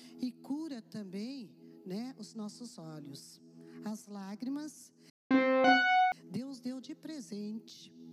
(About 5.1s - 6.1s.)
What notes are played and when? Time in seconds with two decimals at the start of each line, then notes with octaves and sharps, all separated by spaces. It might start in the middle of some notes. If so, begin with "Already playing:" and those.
5.31 C4
5.64 F#5